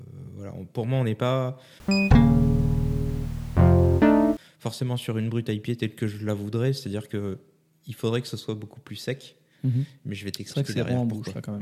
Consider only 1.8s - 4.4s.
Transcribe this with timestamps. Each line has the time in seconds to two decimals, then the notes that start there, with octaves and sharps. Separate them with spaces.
1.88 G3 D#7
2.11 D#1 C#3 A#3
3.57 F2 C3 F3
4.02 A3 D4 D#4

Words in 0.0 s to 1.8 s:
voilà, on- pour moi, on n'est pas